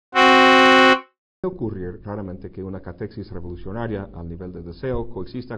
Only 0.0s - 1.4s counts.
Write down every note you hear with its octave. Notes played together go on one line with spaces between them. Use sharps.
C4 F#4